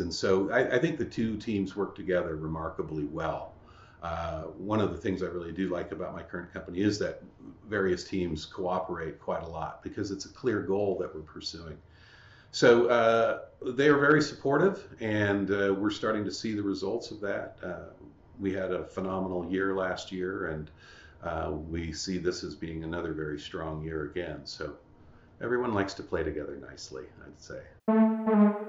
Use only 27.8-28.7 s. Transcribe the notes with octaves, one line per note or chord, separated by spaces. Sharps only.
A3
A3
G#3